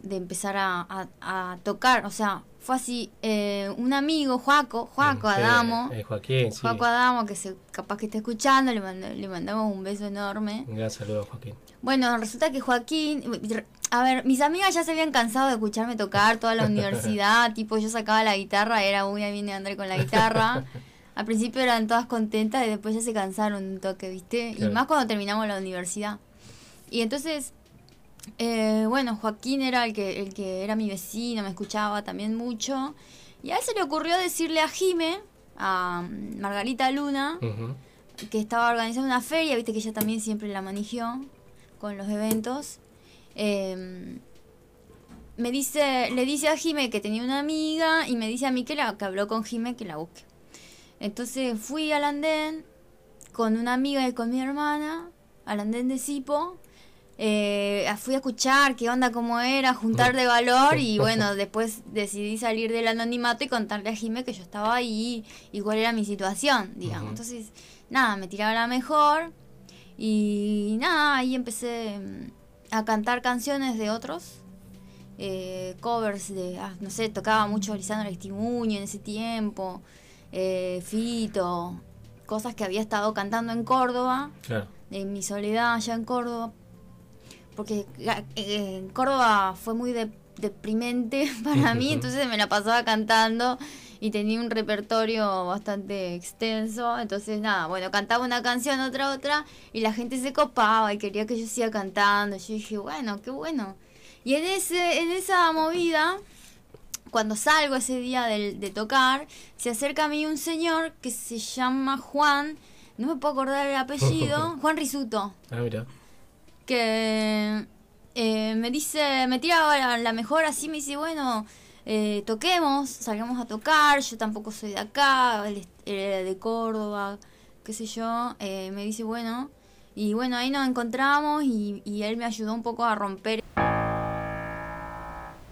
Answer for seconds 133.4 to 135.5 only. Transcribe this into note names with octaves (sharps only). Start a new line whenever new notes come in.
A1 G#5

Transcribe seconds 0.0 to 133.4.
de empezar a, a- a tocar, o sea, fue así, eh, un amigo, Juaco, Juaco Adamo, Eh, Joaquín, sí. Juaco Adamo, que se, capaz que está escuchando, le, mando- le mandamos un beso enorme. Un gran saludo a Joaquín. Bueno, resulta que Joaquín, a ver, mis amigas ya se habían cansado de escucharme tocar toda la universidad, tipo yo sacaba la guitarra, era uy, ahí viene André con la guitarra. Al principio eran todas contentas y después ya se cansaron un toque, ¿viste? Claro. Y más cuando terminamos la universidad. Y entonces, eh, bueno, Joaquín era el que, el que era mi vecino, me escuchaba también mucho. Y a él se le ocurrió decirle a Jime, a mm, Margarita Luna, que estaba organizando una feria, viste que ella también siempre la manigió con los eventos. Eh, me dice, le dice a Jime que tenía una amiga y me dice a mí que, la, que habló con Jime que la busque. Entonces fui al andén con una amiga y con mi hermana, al andén de Sipo. Eh, fui a escuchar qué onda, cómo era, juntar de valor y bueno, después decidí salir del anonimato y contarle a Jime que yo estaba ahí y cuál era mi situación, digamos. Entonces, nada, me tiraba la mejor y nada, ahí empecé mm, a cantar canciones de otros, eh, covers de, ah, no sé, tocaba mucho Lisandro Aristimuño en ese tiempo, eh, Fito, cosas que había estado cantando en Córdoba, Claro. en mi soledad allá en Córdoba, porque en Córdoba fue muy de- deprimente para mí, entonces me la pasaba cantando y tenía un repertorio bastante extenso, entonces nada, bueno, cantaba una canción, otra, otra, y la gente se copaba y quería que yo siga cantando, yo dije, bueno, qué bueno. Y en, ese, en esa movida, cuando salgo ese día del- de, tocar, se acerca a mí un señor que se llama Juan, no me puedo acordar el apellido, Juan Risuto Ah, mira. Que eh, me dice, me tira la, la mejor así, me dice, bueno, eh, toquemos, salgamos a tocar, yo tampoco soy de acá, él era de Córdoba, qué sé yo, eh, me dice, bueno, y bueno, ahí nos encontramos y, y él me ayudó un poco a romper